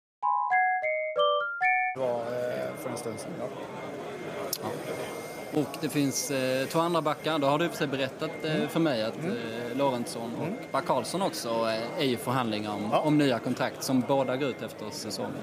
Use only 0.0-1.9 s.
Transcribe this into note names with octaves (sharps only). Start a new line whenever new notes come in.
G#5 B5 C6
F#5 G#6 C7
D#5 C7 C#7
B4 D5 D6 G7
F6
F#5 A6 C#7 D7